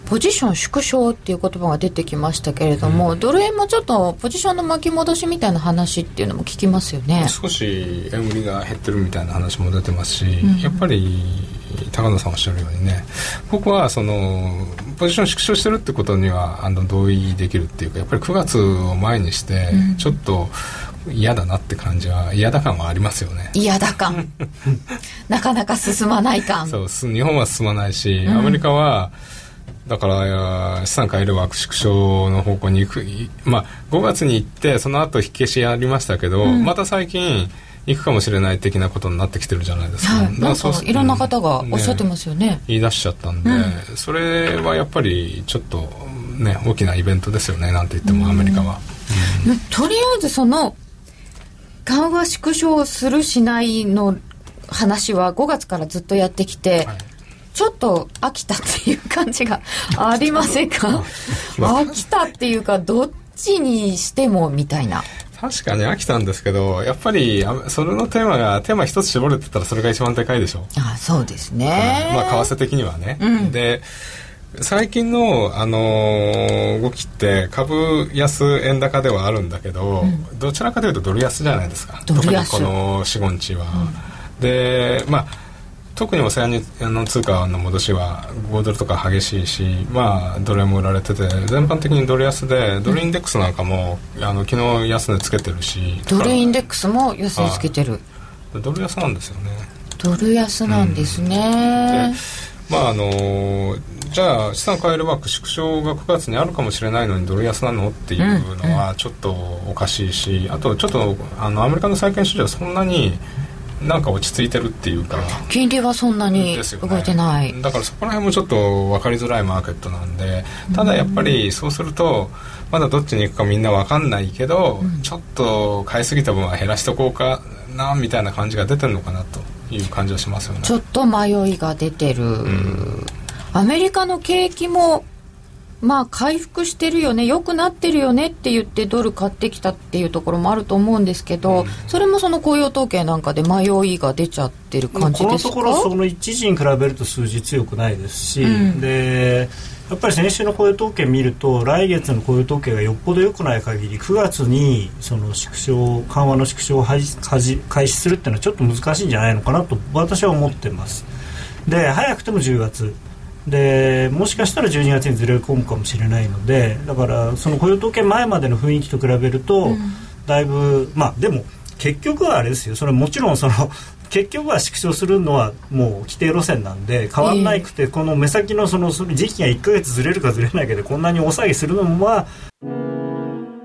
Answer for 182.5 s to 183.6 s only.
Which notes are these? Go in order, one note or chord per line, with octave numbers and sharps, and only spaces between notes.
C#3 E3 A#3 B3